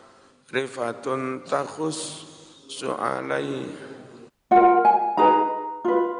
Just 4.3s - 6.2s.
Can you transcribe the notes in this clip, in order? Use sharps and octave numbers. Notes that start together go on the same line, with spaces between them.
F4 A#4 F#5
G#5
D#4 G#4 B4 A#5
F4 B4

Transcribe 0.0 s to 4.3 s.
rifatun takhus su'alai